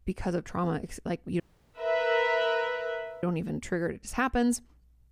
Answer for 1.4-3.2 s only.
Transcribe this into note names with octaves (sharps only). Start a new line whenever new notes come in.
A#4 B4 E5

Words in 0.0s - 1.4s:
because of trauma like you